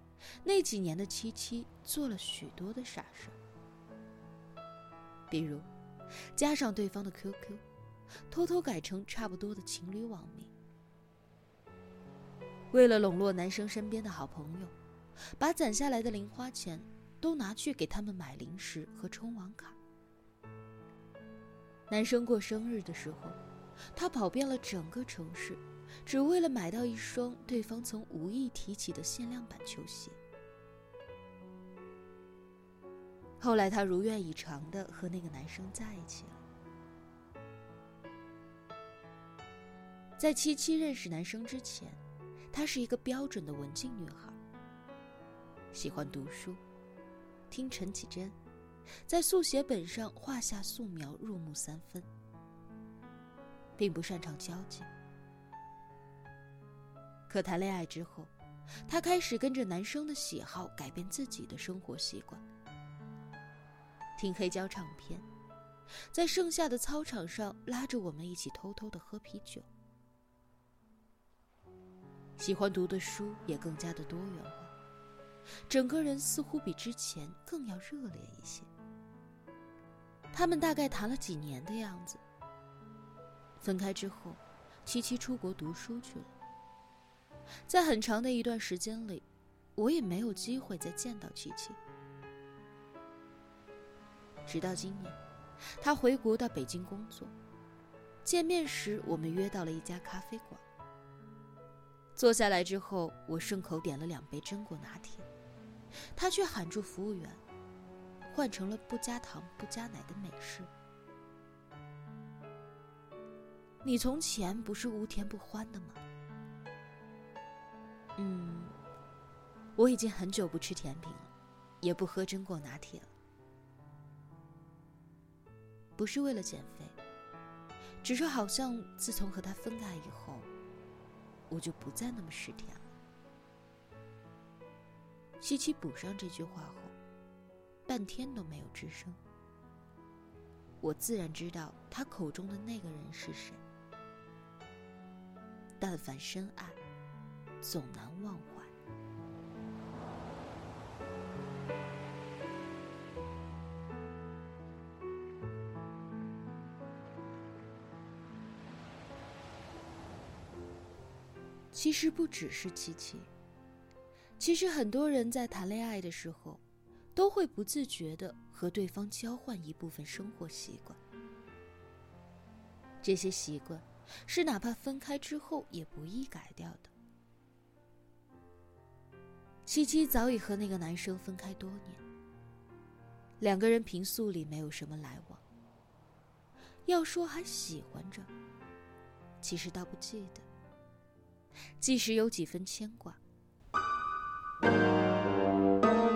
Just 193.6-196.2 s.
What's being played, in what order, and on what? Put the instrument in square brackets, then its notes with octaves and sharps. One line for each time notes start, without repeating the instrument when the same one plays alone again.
[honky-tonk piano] D6 D#6 F#6
[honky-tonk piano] G#2 A#3 G6 [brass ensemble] D#3 F#3
[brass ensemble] G2
[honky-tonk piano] A3 D#6 [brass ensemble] A#3